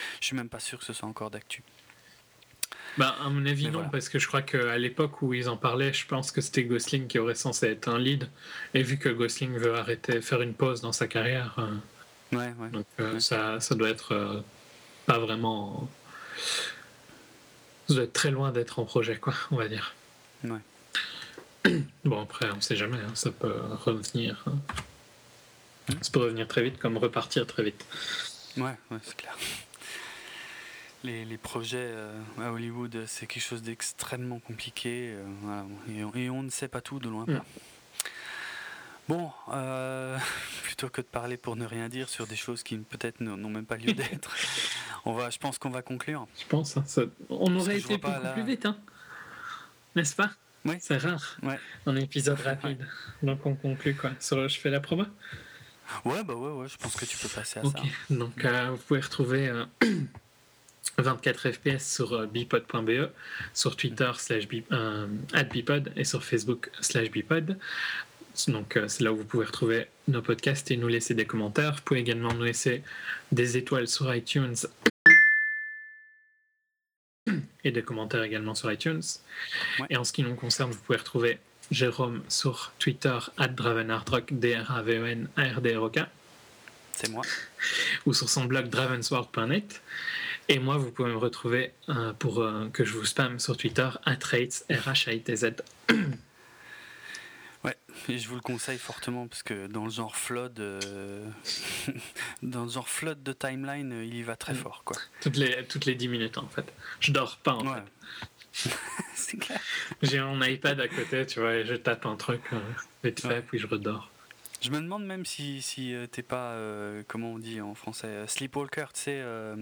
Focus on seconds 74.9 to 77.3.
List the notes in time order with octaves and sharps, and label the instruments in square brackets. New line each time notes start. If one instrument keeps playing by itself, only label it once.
[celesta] A6 C7